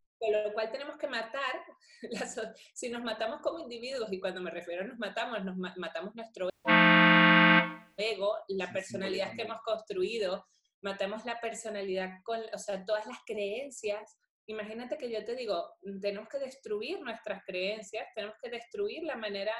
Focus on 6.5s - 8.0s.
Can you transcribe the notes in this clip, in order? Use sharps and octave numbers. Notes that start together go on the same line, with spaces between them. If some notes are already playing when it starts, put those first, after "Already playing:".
F3 A3 D#4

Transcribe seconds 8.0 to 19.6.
ego, la personalidad que hemos construido, matamos la personalidad con, o sea, todas las creencias. Imagínate que yo te digo, tenemos que destruir nuestras creencias, tenemos que destruir la manera